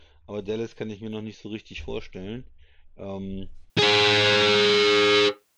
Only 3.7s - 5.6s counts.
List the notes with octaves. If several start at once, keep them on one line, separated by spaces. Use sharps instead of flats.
G#4 C5